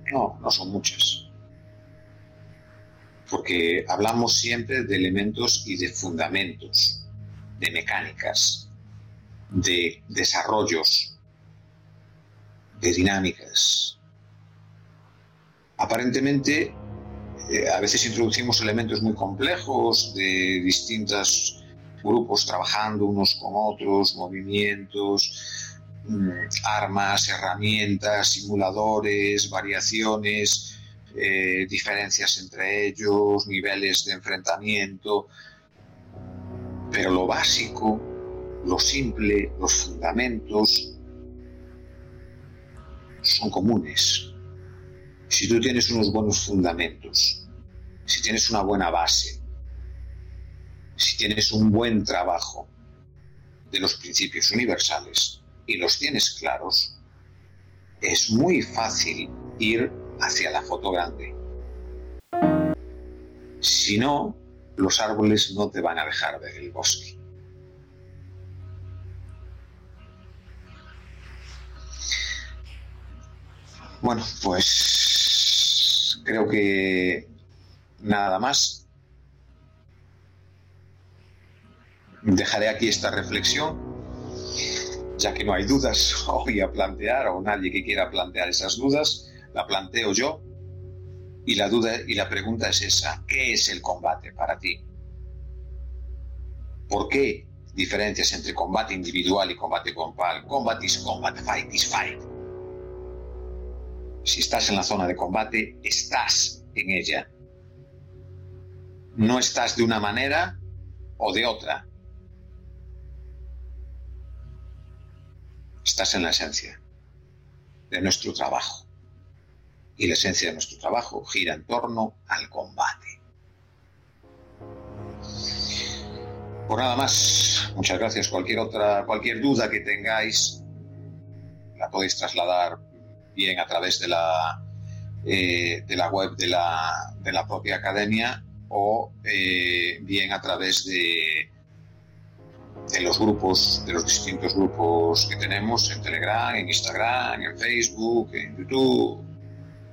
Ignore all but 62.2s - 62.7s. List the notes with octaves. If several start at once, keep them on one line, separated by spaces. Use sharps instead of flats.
F4
F2 C3 D#3 D#4